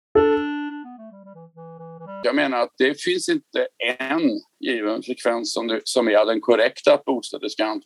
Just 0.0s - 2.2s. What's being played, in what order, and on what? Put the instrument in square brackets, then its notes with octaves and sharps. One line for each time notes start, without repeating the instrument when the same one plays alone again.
[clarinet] D4 [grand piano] A4
[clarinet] D4
B3
A3
G3
G3
E3
E3
E3
E3
G3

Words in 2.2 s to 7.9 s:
jag menar att det finns inte en given frekvens som, du, som är den korrekta bostadiskant